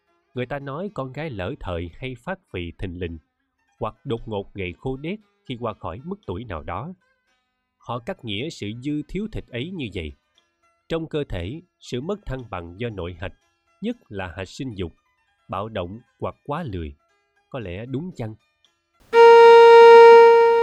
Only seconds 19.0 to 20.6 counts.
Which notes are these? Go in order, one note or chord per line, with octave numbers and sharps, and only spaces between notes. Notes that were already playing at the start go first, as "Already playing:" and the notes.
A#4